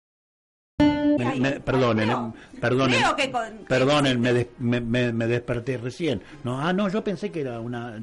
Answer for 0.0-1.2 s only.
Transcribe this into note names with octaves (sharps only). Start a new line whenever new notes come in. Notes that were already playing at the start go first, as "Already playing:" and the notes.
D4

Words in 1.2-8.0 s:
Me, perdonen, perdonen. perdonen, me, me, me, desperté recién. No, ah, no, yo pensé que era una.